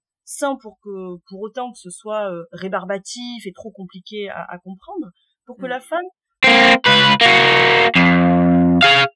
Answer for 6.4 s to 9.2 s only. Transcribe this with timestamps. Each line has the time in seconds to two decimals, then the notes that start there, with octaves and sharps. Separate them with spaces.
6.44 A#3 C4
6.87 C#2 B4
7.21 A#3 F#4
7.95 F2
8.82 G#4 F5